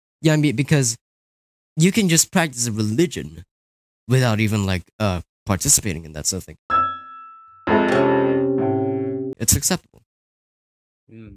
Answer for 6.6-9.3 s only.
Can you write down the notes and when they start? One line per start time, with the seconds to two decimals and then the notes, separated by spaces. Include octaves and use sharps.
6.70 E6 G#6
7.67 F2 G#3 A3
7.88 C3 C#4
8.58 A2